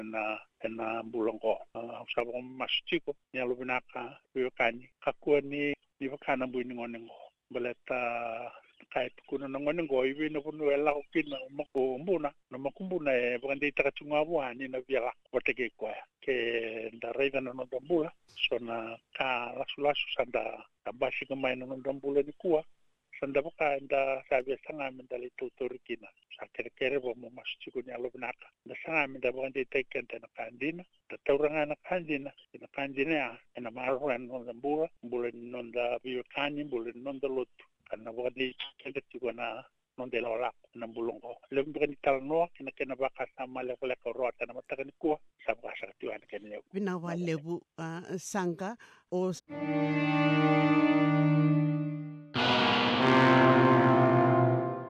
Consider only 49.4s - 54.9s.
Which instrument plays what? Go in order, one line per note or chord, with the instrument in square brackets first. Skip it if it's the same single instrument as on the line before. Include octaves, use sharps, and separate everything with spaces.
[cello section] D#3 D4
[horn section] G#2 [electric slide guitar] B2 A#3 B4
[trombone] C3 [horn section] E3 F4
[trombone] C3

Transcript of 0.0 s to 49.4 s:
na na bulongo sa bo mastiko ni alubinaka yo kani kakua ni ni vakana buini ngonengo kai kuna na ngone ngo iwi na bunu ela ko kina mako mbuna na makumbuna e bande taka tunga bwani na via kwa ke nda raiva na so na ka lasu lasu sanda abashi kama ina ndo mbula ni kuwa sanda baka nda sabi sanga minda le tutori kina sa kere kere bo mo maschiku ni alo binaka nda sanga minda bande teken tena kandina nda tauranga na kandina ina kandina ya ina maru en ndo mbula mbula ni nda biyo kani mbula ni ndo lotu kana wakani kele tigona nondela ora na bulongo le mbugani talanoa kena kena baka sama le kole ko rota na mata kani kua sabga sakti wan kene lebu bina wa lebu sanga o